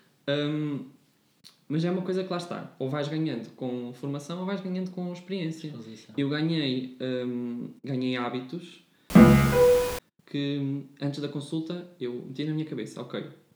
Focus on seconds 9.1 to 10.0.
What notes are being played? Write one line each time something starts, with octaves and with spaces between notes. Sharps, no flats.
C#2
B4